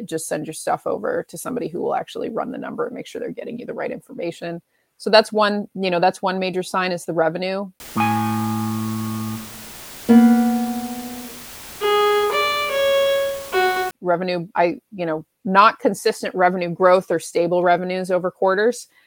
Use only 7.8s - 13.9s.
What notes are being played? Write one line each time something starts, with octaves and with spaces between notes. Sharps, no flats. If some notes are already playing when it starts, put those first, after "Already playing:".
A2 G#5
A#3 B3
G#4
D5
C#5
F#4